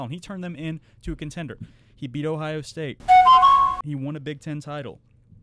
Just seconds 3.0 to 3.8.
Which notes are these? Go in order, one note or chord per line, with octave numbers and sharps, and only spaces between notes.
F#5
C6
C#6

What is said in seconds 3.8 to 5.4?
He won a Big Ten title.